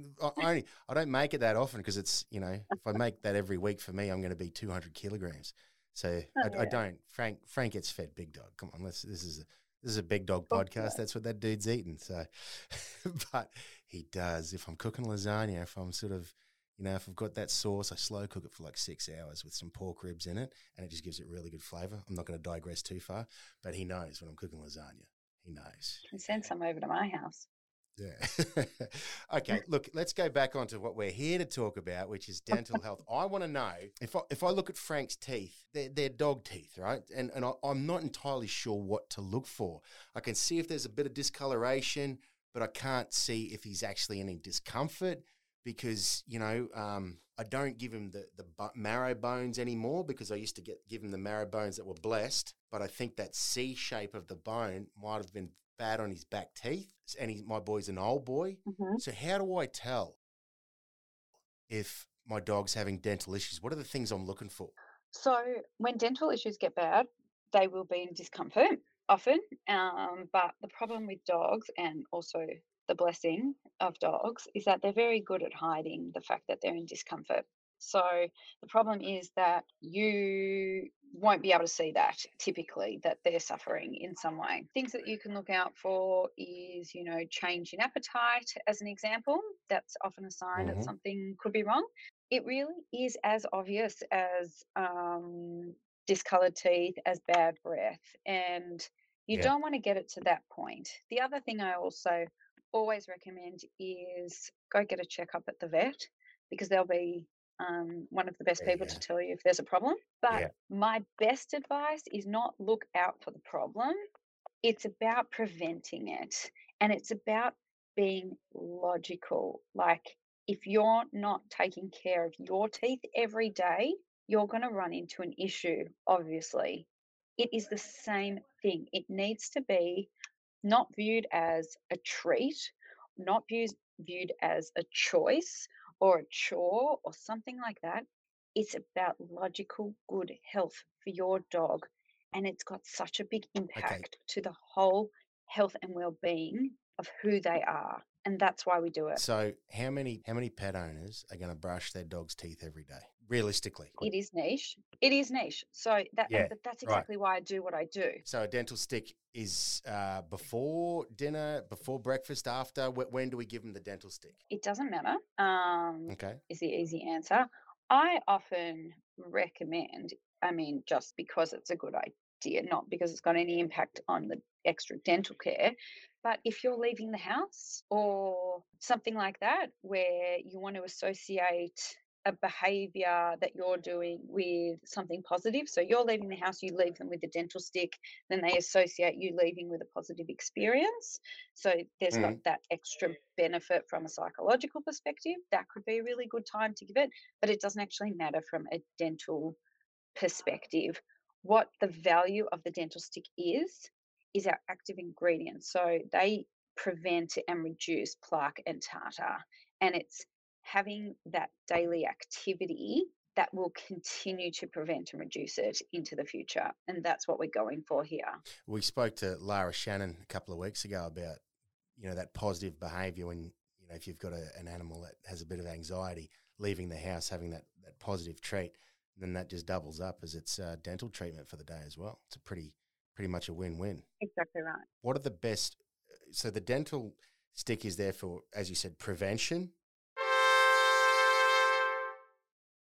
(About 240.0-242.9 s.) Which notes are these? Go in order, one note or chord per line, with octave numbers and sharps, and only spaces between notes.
G4 A4 C5